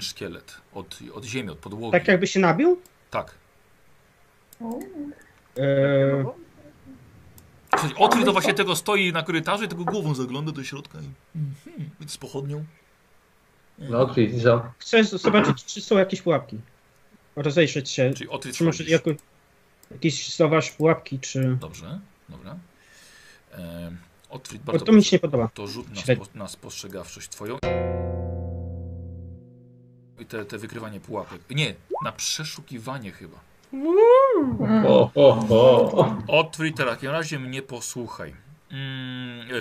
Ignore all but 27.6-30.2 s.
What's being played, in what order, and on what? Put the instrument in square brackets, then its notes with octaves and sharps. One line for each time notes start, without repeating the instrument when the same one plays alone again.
[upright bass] F2 [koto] B2 F3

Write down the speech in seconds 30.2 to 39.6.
i te, te wykrywanie pułapek. Nie, na przeszukiwanie chyba. O, o, o. Otwór w takim razie mnie posłuchaj. Mm,